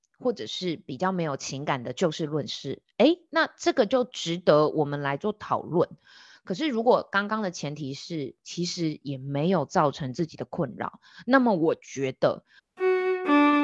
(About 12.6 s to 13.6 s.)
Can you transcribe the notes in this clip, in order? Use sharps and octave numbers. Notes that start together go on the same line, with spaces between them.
F#4
D4